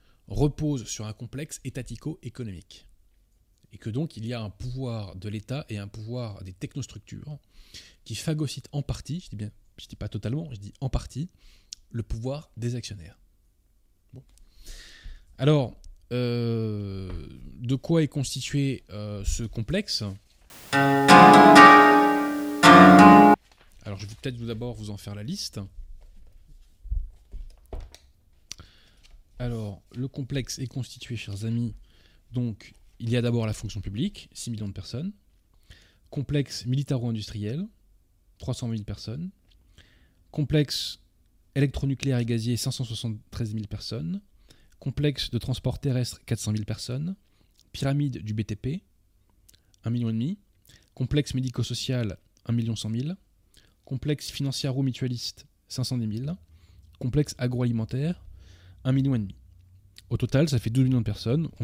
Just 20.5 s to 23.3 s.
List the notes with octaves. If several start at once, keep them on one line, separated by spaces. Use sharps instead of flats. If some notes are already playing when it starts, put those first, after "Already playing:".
C#3
D3 F3 G3 G#3 B3
E4
D4 D#4 G4 G#4 A#4 C#5
F#2 D3 F3 A3 D4 F4
G#3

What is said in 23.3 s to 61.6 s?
Alors je vais peut-être d'abord vous en faire la liste. Alors, le complexe est constitué, chers amis. Donc, il y a d'abord la fonction publique, 6 millions de personnes. Complexe militaro-industriel, 300 000 personnes. Complexe électronucléaire et gazier, 573 000 personnes. Complexe de transport terrestre, 400 000 personnes. Pyramide du BTP, 1,5 million. Complexe médico-social, 1 million 100 000. Complexe financiero-mutualiste, 510 000. Complexe agroalimentaire, 1,5 million. Au total, ça fait 12 millions de personnes.